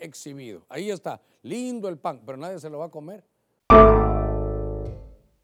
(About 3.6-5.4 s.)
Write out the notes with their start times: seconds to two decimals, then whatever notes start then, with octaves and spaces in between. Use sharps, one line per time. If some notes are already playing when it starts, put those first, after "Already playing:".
3.70 G#1 A3 D6